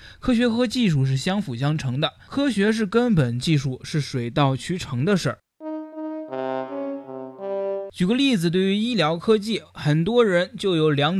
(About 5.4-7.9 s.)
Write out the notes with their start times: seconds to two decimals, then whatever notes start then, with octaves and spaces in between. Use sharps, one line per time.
5.62 D#4
5.93 D#4
6.29 C3
6.69 C#4
7.05 C3
7.39 G3